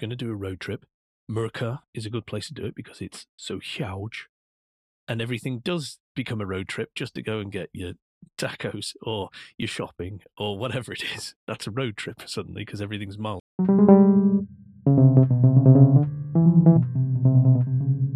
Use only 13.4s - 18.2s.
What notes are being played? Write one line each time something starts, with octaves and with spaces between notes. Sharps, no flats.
F#3
G3
G#3
G3
C#3
C3
C3
B2
C3
C#3
C3
C#3
D3
E3
F3
D#3
E3
B2
C3
B2
C3
B2
C3
B2
C3
C#3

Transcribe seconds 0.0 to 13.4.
going to do a road trip, Merca is a good place to do it because it's so huge. And everything does become a road trip just to go and get your tacos or your shopping or whatever it is. That's a road trip suddenly because everything's miles